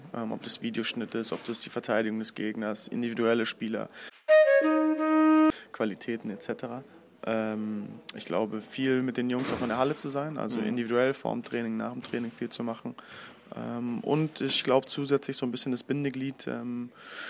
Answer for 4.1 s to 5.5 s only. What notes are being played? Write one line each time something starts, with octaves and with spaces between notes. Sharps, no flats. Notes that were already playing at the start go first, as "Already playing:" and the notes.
D#5
C#5
D#4
D#4